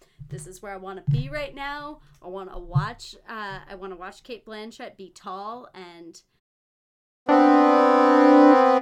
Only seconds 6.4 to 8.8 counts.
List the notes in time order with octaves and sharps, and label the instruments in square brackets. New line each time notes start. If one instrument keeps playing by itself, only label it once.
[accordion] B3 C4 [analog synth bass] D4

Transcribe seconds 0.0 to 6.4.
this is where I want to be right now. I want to watch. Uh, I want to watch Cate Blanchett be tall and